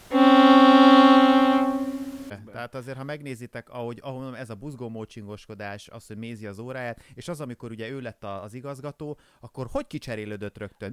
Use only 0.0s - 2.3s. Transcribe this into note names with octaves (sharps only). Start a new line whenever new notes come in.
C4 C#4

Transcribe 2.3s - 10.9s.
részben. Tehát azért, ha megnézitek, ahogy, ahogy mondom, ez a buzgó mócsingoskodás, az, hogy mézi az óráját, és az, amikor ugye ő lett a- az igazgató, akkor hogy kicserélődött rögtön?